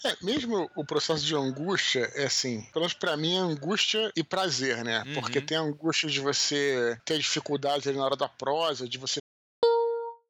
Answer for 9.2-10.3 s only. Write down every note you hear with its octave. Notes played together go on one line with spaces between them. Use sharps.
A#4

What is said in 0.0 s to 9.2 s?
É, mesmo o processo de angústia, é assim, pelo menos pra mim é angústia e prazer, né? Uhum. Porque tem a angústia de você ter dificuldades ali na hora da prosa, de você